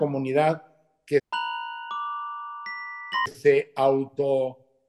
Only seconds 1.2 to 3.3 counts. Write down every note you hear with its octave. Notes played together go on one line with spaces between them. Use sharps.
A#5 B5 F#6 F7 F#7
D6
B6
B5 C6 A#6 F#7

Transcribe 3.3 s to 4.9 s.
se auto